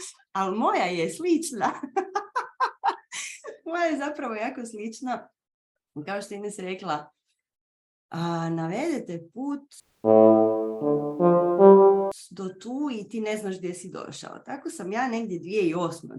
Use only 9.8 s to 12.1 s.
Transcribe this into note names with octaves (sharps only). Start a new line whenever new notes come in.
A2
D3
F3
G3